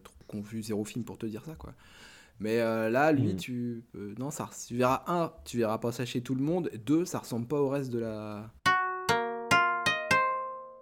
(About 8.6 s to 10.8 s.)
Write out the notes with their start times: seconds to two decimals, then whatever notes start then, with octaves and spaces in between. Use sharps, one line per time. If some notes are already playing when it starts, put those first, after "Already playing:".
8.66 F#4
9.09 A#3
9.51 F4
9.86 D#5
10.11 C5